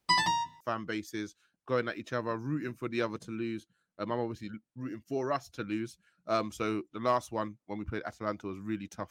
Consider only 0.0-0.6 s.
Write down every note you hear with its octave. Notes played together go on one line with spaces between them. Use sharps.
B5
A5
A#5